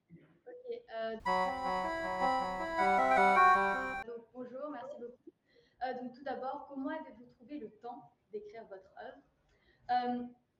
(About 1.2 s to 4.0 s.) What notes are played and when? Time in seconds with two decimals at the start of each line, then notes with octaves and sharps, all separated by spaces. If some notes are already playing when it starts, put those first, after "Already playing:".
1.26 F#3 B5
1.46 C4
1.64 F#3
1.84 E4
2.03 F#3
2.21 C4
2.41 F#3
2.59 E4
2.78 G3 F#5
2.98 C4 E5
3.10 G5
3.16 G3 F#5
3.35 F#4 G5
3.54 G3
3.73 C4